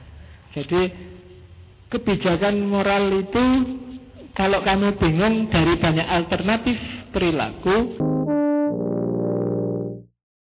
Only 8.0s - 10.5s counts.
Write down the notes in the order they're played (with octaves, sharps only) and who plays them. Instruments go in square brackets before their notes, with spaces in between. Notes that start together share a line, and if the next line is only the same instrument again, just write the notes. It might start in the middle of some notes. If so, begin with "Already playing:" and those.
Already playing: [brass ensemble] D#2 D#3 G#3 C4
D4
A#1 A#2 G3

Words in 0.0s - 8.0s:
Jadi kebijakan moral itu kalau kamu bingung dari banyak alternatif perilaku,